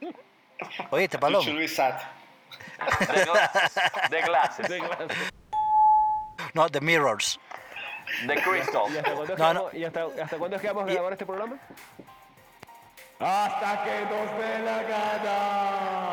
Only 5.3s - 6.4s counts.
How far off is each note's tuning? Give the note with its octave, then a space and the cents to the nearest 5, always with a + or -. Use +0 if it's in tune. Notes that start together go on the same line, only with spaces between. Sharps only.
A5 -45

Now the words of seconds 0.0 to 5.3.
Oíste, You Paloma. should be sad. The, gla- the Glasses. De clase.